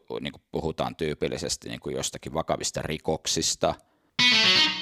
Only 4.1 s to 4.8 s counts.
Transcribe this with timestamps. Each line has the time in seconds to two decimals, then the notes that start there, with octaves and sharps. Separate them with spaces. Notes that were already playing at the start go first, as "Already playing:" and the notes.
4.20 B3
4.32 A3
4.44 F#3
4.56 D#4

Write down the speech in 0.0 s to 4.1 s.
niin kuin puhutaan tyypillisesti niin kuin jostakin vakavista rikoksista,